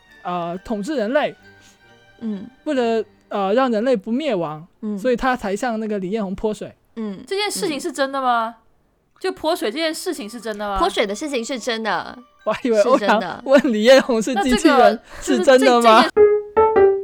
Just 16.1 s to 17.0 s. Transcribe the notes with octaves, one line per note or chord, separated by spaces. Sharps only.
G#4
A4
G4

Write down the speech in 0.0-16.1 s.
呃，统治人类，嗯为了呃让人类不灭亡，嗯，所以他才向那个李彦宏泼水。嗯，这件事情是真的吗？就泼水这件事情是真的吗？泼水的事情是真的，我还以为欧是真的阳问李彦宏是这机器人是真的吗这吗件？